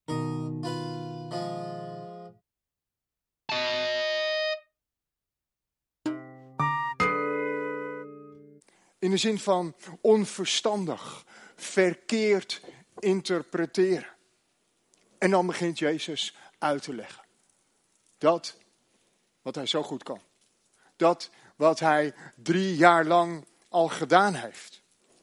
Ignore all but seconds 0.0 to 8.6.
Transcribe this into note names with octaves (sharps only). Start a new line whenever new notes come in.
B2 D#3 A#4 D#5
F4 B4 F5
F3 G#3 F4
D#5 A5
C3 D#4
D3 A#5 D6
D3 F#3 G#3 B4 D5 D#6 C7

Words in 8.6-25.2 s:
In de zin van onverstandig, verkeerd interpreteren. En dan begint Jezus uit te leggen. Dat wat hij zo goed kan. Dat wat hij drie jaar lang al gedaan heeft.